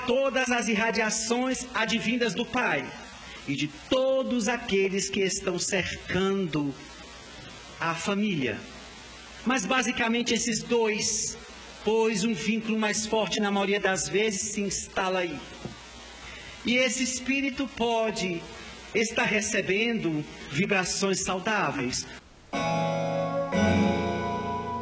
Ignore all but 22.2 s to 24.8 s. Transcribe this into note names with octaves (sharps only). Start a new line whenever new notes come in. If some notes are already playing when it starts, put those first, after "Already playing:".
A#2 E3 B3 C#4
F#2 A2 G#3 B4
F2 A#2 C#3